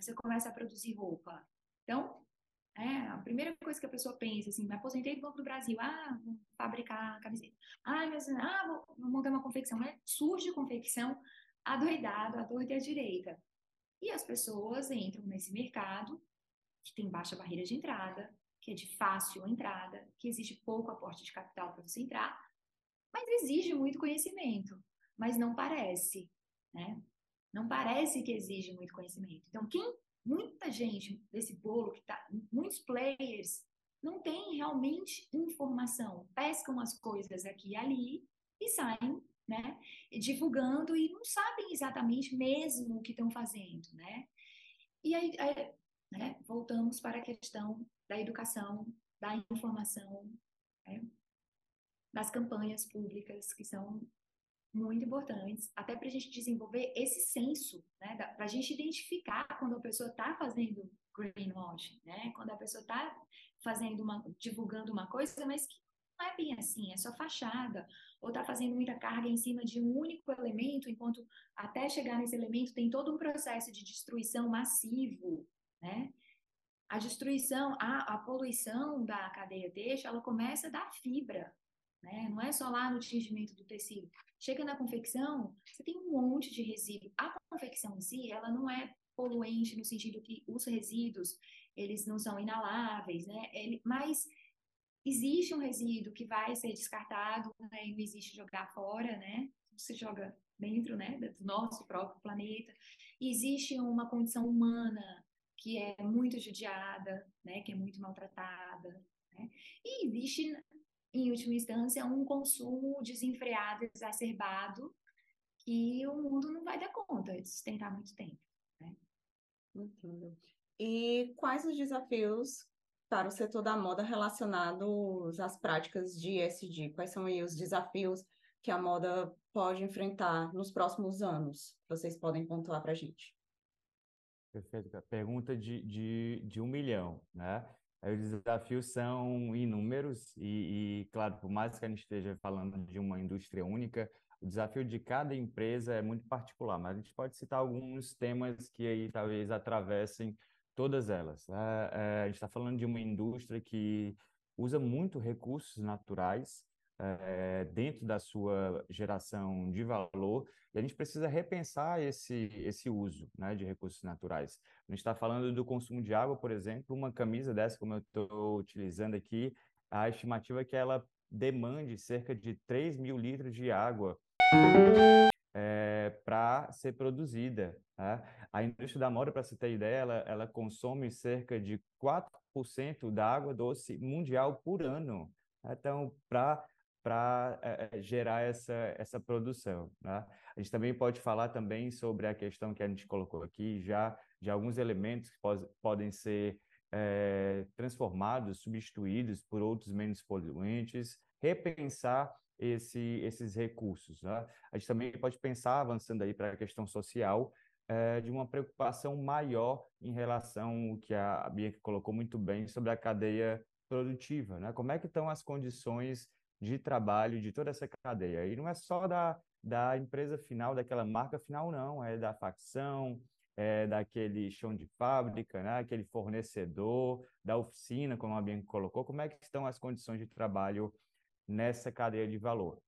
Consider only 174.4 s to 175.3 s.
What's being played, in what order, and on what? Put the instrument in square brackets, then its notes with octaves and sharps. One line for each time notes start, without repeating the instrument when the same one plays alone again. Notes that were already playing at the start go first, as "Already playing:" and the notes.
Already playing: [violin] F#5
[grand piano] D#3
F#3
G3
A3
[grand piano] A3 [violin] G5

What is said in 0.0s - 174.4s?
Você começa a produzir roupa. Então, é, a primeira coisa que a pessoa pensa, assim, me aposentei do Banco do Brasil, ah, vou fabricar camiseta. Ah, mas, ah, vou, vou montar uma confecção. Né? Surge confecção adoidado, torta e à direita. E as pessoas entram nesse mercado, que tem baixa barreira de entrada, que é de fácil entrada, que exige pouco aporte de capital para você entrar, mas exige muito conhecimento, mas não parece, né? Não parece que exige muito conhecimento. Então, quem muita gente desse bolo que tá, muitos players não tem realmente informação, pescam as coisas aqui e ali e saem, né, divulgando e não sabem exatamente mesmo o que estão fazendo, né? E aí, aí né, voltamos para a questão da educação, da informação, né, das campanhas públicas que são muito importantes, até para a gente desenvolver esse senso, né, para a gente identificar quando a pessoa está fazendo greenwashing, né, quando a pessoa está fazendo uma, divulgando uma coisa, mas que não é bem assim, é só fachada, ou está fazendo muita carga em cima de um único elemento, enquanto até chegar nesse elemento tem todo um processo de destruição massivo, né? A destruição, a, a poluição da cadeia têxtil, ela começa da fibra, né? Não é só lá no tingimento do tecido. Chega na confecção, você tem um monte de resíduo. A confecção em si, ela não é poluente no sentido que os resíduos, eles não são inaláveis, né? Ele, mas existe um resíduo que vai ser descartado, né? E não existe jogar fora, né? Você joga dentro, né, do nosso próprio planeta. E existe uma condição humana que é muito judiada, né, que é muito maltratada, né? E existe em última instância, um consumo desenfreado, exacerbado, que o mundo não vai dar conta de sustentar muito tempo. Né? Entendo. E quais os desafios para o setor da moda relacionados às práticas de ESG? Quais são aí os desafios que a moda pode enfrentar nos próximos anos? Vocês podem pontuar para a gente. Perfeito. Pergunta de, de, de um milhão, né? Os desafios são inúmeros e, e, claro, por mais que a gente esteja falando de uma indústria única, o desafio de cada empresa é muito particular, mas a gente pode citar alguns temas que aí talvez atravessem todas elas. É, é, a gente está falando de uma indústria que usa muito recursos naturais, é, dentro da sua geração de valor, e a gente precisa repensar esse, esse uso né, de recursos naturais. A gente está falando do consumo de água, por exemplo, uma camisa dessa, como eu estou utilizando aqui, a estimativa é que ela demande cerca de 3 mil litros de água